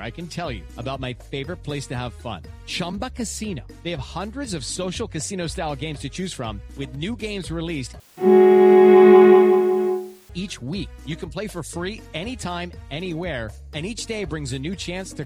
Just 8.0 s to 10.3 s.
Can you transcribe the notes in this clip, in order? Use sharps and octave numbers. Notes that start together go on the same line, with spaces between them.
G#3 F#4